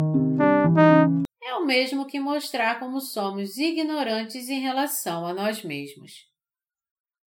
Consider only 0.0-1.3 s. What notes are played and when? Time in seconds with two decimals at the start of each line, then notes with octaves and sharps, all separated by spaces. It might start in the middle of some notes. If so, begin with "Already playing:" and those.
Already playing: D#3
0.14 C3
0.40 G3 D4
0.64 E3
0.77 D#4
0.89 C#3